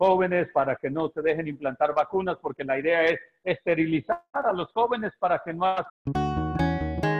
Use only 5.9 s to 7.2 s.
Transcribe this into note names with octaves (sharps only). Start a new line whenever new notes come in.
C#3
D2 D3 F#4
D#2 D#3
D#3
E2 E3 C#4
D#2 D#3
E3
D#3 G#3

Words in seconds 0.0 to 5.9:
jóvenes para que no se dejen implantar vacunas, porque la idea es esterilizar a los jóvenes para que no haya